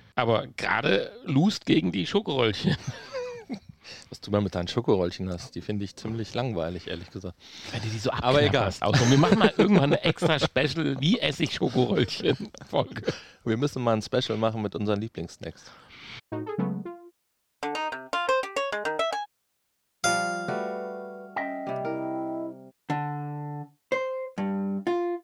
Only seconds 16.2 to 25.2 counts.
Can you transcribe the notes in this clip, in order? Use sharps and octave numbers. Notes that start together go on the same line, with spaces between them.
A2 D#4 F#4
G#4 A4
C#3 F#3 G#3 A3 B3
F4
D3
D#4
C3
F4
C5
G4
C#5
G#3
D#3
E5
G#5
F3 G3 F5
G3 A3 F#4 B4
C#4 D#5 E5 G5
C3 G3
E4 A#4
D3
C5
G2
F4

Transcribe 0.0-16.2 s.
Aber gerade lust gegen die Schokoröllchen. Was du mal mit deinen Schokoröllchen hast, die finde ich ziemlich langweilig, ehrlich gesagt. Wenn du die so Aber egal. abknabberst. Auch so. Wir machen mal irgendwann eine extra Special, wie esse ich Schokoröllchen-Folge. Wir müssen mal ein Special machen mit unseren Lieblingssnacks.